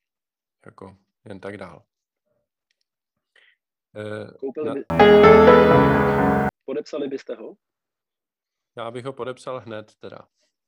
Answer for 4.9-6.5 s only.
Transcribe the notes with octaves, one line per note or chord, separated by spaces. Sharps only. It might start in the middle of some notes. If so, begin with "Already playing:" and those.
Already playing: E2
G#3 G#4
E2 A4
G#3 B4
C#2
G#3
F#2